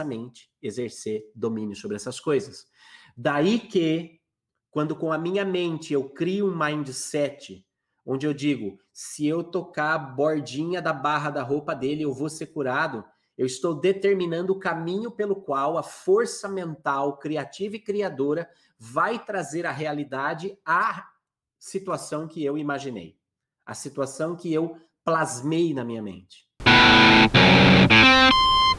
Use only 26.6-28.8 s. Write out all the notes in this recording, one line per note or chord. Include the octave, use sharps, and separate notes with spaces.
A2 B3
C2 F#2
A2
C4
C6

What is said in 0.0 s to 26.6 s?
mente, exercer domínio sobre essas coisas. Daí que, quando com a minha mente eu crio um mindset, onde eu digo, se eu tocar a bordinha da barra da roupa dele, eu vou ser curado, eu estou determinando o caminho pelo qual a força mental criativa e criadora vai trazer à realidade a situação que eu imaginei, a situação que eu plasmei na minha mente.